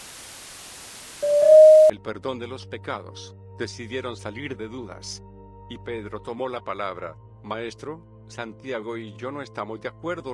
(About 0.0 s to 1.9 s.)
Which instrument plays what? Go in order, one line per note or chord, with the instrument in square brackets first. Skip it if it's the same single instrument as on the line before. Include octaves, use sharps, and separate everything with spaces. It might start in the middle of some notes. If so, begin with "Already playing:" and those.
[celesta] D5
D#5